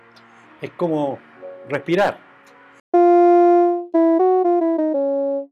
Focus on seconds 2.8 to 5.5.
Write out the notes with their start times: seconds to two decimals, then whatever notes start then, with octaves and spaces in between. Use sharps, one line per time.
2.94 F4
3.94 E4
4.19 F#4
4.44 F4
4.61 E4
4.78 D#4
4.94 C#4